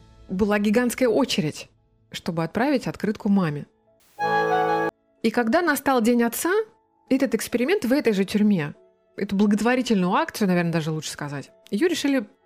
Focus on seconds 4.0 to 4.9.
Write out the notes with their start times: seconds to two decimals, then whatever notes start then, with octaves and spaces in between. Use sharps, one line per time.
4.19 A2 E3 G#5
4.51 F#5
4.67 G#5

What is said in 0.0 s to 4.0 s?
Была гигантская очередь, чтобы отправить открытку маме.